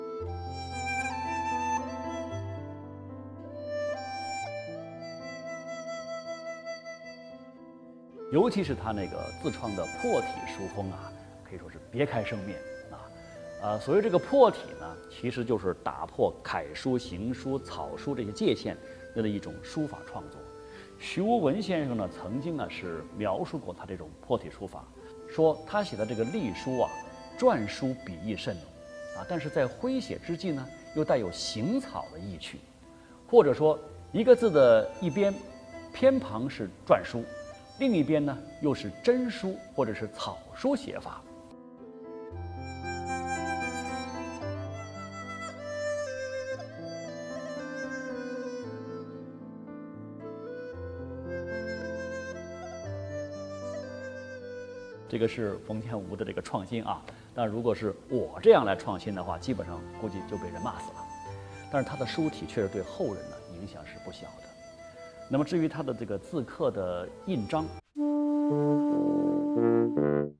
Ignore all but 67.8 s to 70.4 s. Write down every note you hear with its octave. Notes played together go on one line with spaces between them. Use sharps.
D4
D3
F1
A#2
D2